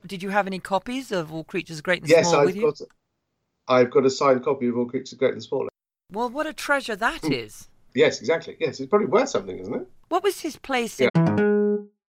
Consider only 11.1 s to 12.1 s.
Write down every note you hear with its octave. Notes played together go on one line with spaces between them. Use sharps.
E3
G#2
G#3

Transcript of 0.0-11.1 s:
Did you have any copies of All Creatures Great and yes, Small I've with got, you? I've got a signed copy of All Creatures Great and Small. Well, what a treasure that hmm. is! Yes, exactly. Yes, it's probably worth something, isn't it? What was his place yeah.